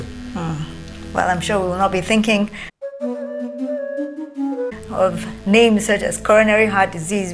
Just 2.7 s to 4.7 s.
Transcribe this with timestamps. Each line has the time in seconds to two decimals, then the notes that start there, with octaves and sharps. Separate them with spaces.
2.82 C#5
3.01 B3 D5
3.14 D5
3.22 C#5
3.27 D5
3.40 B3
3.59 C4
3.67 D5
3.78 C#5
3.97 D4
4.17 D#4
4.36 C#4
4.52 C5
4.56 B4